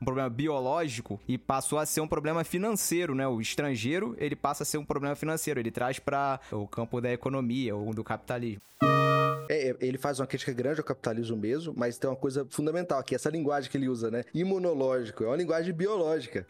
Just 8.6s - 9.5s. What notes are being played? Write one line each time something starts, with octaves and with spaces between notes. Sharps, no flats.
C#3 A#4 D#5 D6